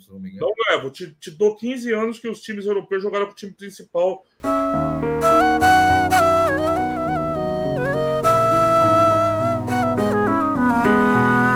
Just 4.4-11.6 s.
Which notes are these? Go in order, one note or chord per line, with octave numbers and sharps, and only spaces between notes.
C#4 E5
D#2
A#3
E5
D#3
F#5
F#2 F#5
F#2
F#5
F#3 E5
D#3 C#5
D#5
E5
B3 F#5
E5
D#2 F#5
E5
F#3 D#5
C#3
B4
C#5
A#3 D#5
A#1 E5
E3
G#2
D#4
B2
B3 F#5
E5
G#3 D#5
G#4
C#4 E4
D#4
E2 B3
A#3
G#3 B3
B2